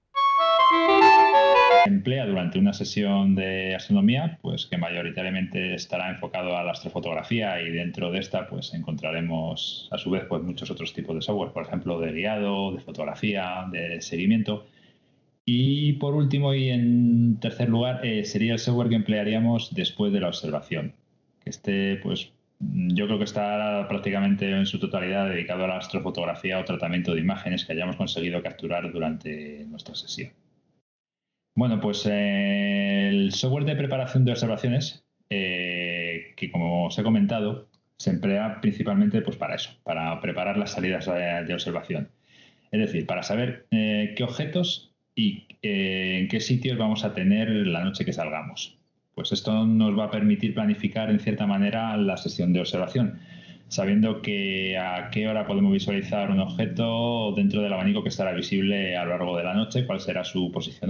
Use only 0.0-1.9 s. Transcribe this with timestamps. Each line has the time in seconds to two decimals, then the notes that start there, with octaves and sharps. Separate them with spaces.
0.16 C#6
0.39 E5
0.59 C6
0.72 E4
0.88 G4
1.01 A5
1.17 A5
1.33 C#5
1.54 B4
1.70 F5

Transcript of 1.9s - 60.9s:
emplea durante una sesión de astronomía, pues que mayoritariamente estará enfocado a la astrofotografía y dentro de esta pues encontraremos a su vez pues muchos otros tipos de software, por ejemplo de guiado, de fotografía, de seguimiento. Y por último y en tercer lugar eh, sería el software que emplearíamos después de la observación. Que esté pues yo creo que está prácticamente en su totalidad dedicado a la astrofotografía o tratamiento de imágenes que hayamos conseguido capturar durante nuestra sesión. Bueno, pues eh, el software de preparación de observaciones, eh, que como os he comentado, se emplea principalmente pues, para eso, para preparar las salidas de, observación. Es decir, para saber eh, qué objetos y en qué sitios vamos a tener la noche que salgamos Pues esto nos va a permitir planificar en cierta manera la sesión de observación, sabiendo que a qué hora podemos visualizar un objeto dentro del abanico que estará visible a lo largo de la noche, cuál será su posición